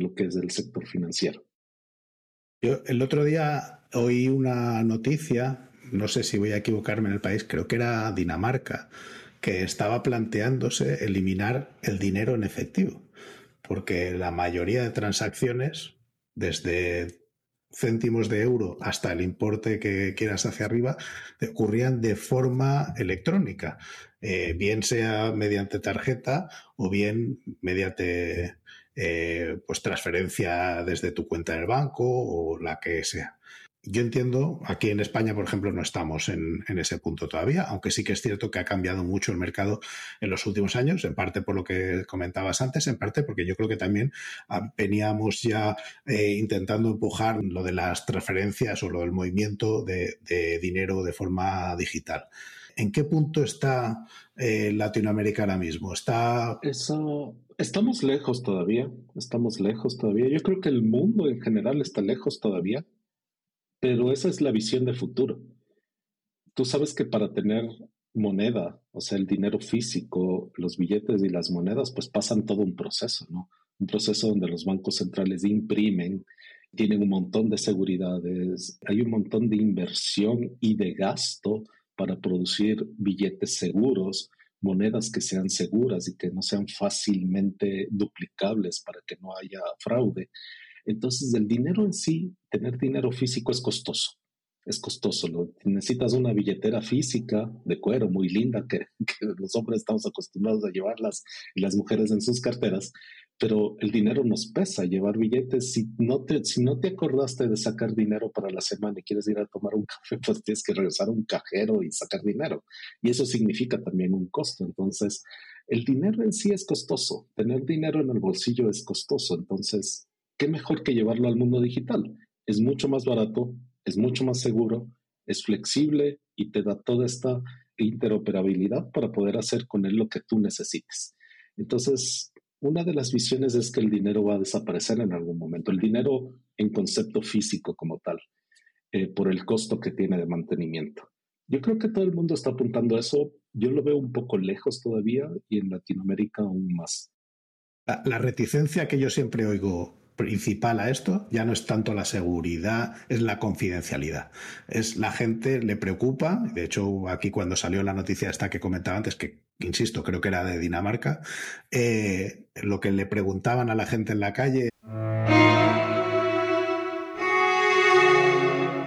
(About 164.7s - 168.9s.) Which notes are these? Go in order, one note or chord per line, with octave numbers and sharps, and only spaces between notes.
A2
E3
D#4 F4
E4 F#4
F#4 G#4
C#3 E3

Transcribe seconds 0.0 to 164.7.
lo que es el sector financiero. Yo el otro día oí una noticia, no sé si voy a equivocarme en el país, creo que era Dinamarca, que estaba planteándose eliminar el dinero en efectivo, porque la mayoría de transacciones, desde céntimos de euro hasta el importe que quieras hacia arriba, ocurrían de forma electrónica, eh, bien sea mediante tarjeta o bien mediante eh, pues transferencia desde tu cuenta en el banco o la que sea. Yo entiendo, aquí en España, por ejemplo, no estamos en, ese punto todavía, aunque sí que es cierto que ha cambiado mucho el mercado en los últimos años, en parte por lo que comentabas antes, en parte porque yo creo que también ah, veníamos ya eh, intentando empujar lo de las transferencias o lo del movimiento de, dinero de forma digital. ¿En qué punto está eh, Latinoamérica ahora mismo? Está. Eso. Estamos lejos todavía. Estamos lejos todavía. Yo creo que el mundo en general está lejos todavía pero esa es la visión de futuro. Tú sabes que para tener moneda, o sea, el dinero físico, los billetes y las monedas, pues pasan todo un proceso, ¿no? Un proceso donde los bancos centrales imprimen, tienen un montón de seguridades, hay un montón de inversión y de gasto para producir billetes seguros, monedas que sean seguras y que no sean fácilmente duplicables para que no haya fraude. Entonces, el dinero en sí, tener dinero físico es costoso. Es costoso. necesitas una billetera física de cuero muy linda que, los hombres estamos acostumbrados a llevarlas y las mujeres en sus carteras. Pero el dinero nos pesa llevar billetes. Si no te, si no te acordaste de sacar dinero para la semana y quieres ir a tomar un café, pues tienes que regresar a un cajero y sacar dinero. Y eso significa también un costo. Entonces, el dinero en sí es costoso. Tener dinero en el bolsillo es costoso. Entonces, ¿qué mejor que llevarlo al mundo digital? Es mucho más barato, es mucho más seguro, es flexible y te da toda esta interoperabilidad para poder hacer con él lo que tú necesites. Entonces, una de las visiones es que el dinero va a desaparecer en algún momento, el dinero en concepto físico como tal, eh, por el costo que tiene de mantenimiento. Yo creo que todo el mundo está apuntando a eso. Yo lo veo un poco lejos todavía y en Latinoamérica aún más. la reticencia que yo siempre oigo principal a esto ya no es tanto la seguridad, es la confidencialidad. Es la gente le preocupa, de hecho aquí cuando salió la noticia esta que comentaba antes, que insisto, creo que era de Dinamarca, eh, lo que le preguntaban a la gente en la calle